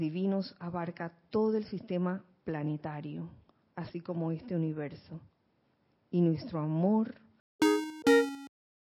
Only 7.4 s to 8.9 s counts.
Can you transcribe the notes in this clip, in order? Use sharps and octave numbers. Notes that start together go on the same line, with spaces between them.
D#4 G#4
C#4 A#4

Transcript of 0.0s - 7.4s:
divinos abarca todo el sistema planetario, así como este universo. Y nuestro amor